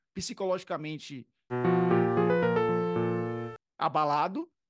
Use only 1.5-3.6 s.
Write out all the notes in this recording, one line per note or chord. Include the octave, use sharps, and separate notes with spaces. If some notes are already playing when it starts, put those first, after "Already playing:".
Already playing: B2
F3 F#4
A#2 G4
F3 G#4
B4
A#2 A#4
A4
F3
A#2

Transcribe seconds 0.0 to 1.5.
psicologicamente